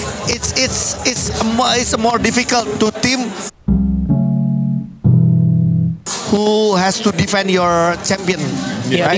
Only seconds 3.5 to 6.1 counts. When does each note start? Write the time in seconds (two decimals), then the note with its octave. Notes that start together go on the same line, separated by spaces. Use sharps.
3.68 C2 F3 G3
4.09 C#3 F#3 A3 C#4
5.04 G2 B2 E3